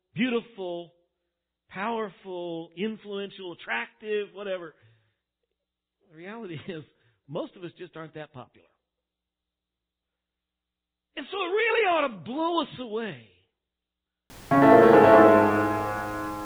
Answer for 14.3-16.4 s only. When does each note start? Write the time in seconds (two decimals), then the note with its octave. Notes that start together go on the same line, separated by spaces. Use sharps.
14.51 C#3 C#4
14.62 A2 A3
14.72 A#2 A#3
14.82 A2 A3
14.93 G#2 G#3
15.03 A2 A3
15.13 G#2 G#3